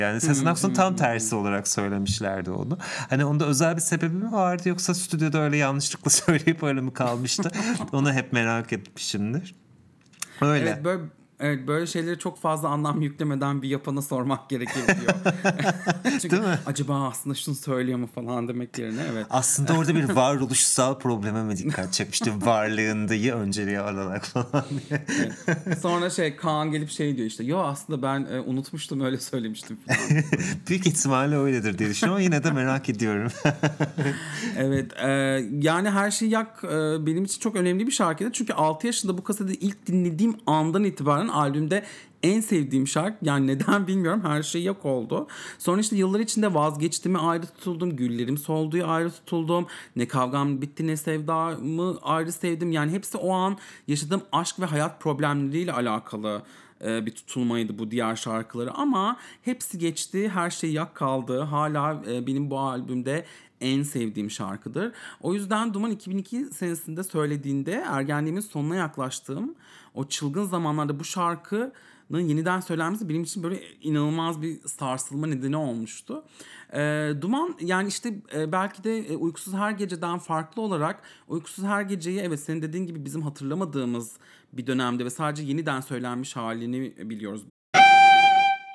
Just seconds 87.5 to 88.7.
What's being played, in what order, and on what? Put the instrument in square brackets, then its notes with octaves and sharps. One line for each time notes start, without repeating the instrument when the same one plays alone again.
[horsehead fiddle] G5